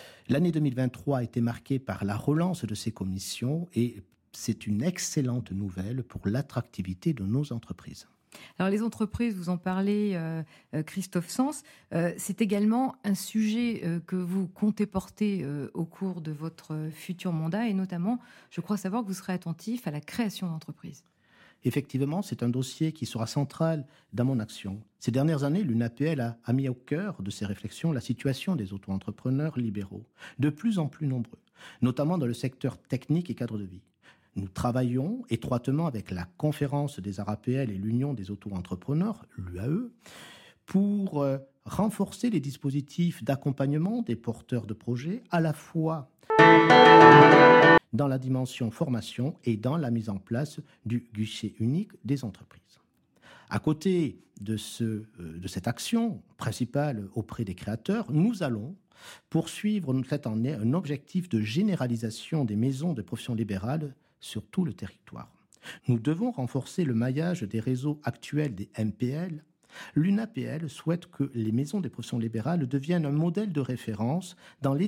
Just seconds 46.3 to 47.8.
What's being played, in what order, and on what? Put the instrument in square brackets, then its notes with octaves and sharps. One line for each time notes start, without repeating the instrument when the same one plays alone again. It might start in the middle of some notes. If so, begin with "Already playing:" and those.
Already playing: [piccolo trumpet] A4
[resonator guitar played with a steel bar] E3 A3
[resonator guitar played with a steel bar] G3 B3 [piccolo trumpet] A4
[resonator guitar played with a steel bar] E3 A3
B2 E3
D3 G3
E3 A3
[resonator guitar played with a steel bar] G3 B3 [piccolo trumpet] B4
[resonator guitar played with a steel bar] E3 A3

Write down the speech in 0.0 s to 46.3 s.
L'année 2023 a été marquée par la relance de ces commissions et c'est une excellente nouvelle pour l'attractivité de nos entreprises. Alors les entreprises, vous en parlez, euh, euh, Christophe Sens, euh, c'est également un sujet que vous comptez porter au cours de votre futur mandat et notamment, je crois savoir que vous serez attentif à la création d'entreprises. Effectivement, c'est un dossier qui sera central dans mon action. Ces dernières années, l'UNAPL a, a mis au cœur de ses réflexions la situation des auto-entrepreneurs libéraux, de plus en plus nombreux, notamment dans le secteur technique et cadre de vie. Nous travaillons étroitement avec la conférence des ARAPL et l'Union des auto-entrepreneurs, l'UAE, pour euh, renforcer les dispositifs d'accompagnement des porteurs de projets, à la fois